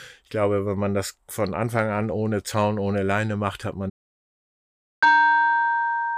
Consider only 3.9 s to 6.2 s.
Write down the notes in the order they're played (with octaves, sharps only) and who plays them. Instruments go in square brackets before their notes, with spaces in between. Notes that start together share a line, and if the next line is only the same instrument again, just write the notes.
[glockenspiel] A#5 G6